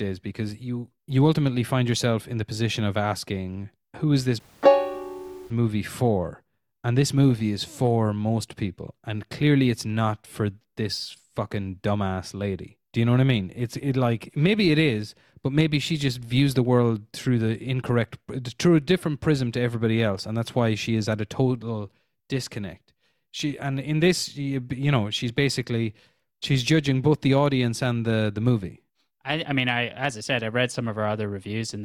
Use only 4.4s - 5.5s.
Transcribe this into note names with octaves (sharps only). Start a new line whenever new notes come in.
D4 F#4 G4 C#5 G#5